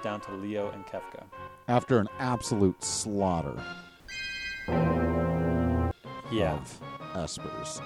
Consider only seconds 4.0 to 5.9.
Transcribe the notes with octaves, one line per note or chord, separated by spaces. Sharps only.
G6 B6 C7 D#7
E2 A#2 C4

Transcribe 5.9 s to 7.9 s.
Yeah, of Espers